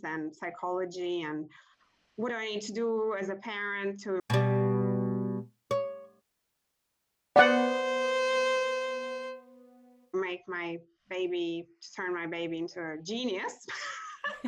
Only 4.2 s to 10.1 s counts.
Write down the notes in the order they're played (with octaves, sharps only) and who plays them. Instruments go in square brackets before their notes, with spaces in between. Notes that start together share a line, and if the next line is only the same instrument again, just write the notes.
[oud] B2 G3
C#5
[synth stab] B3 [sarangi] C5 [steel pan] D5 F#5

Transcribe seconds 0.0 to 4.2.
and psychology and what do I need to do as a parent to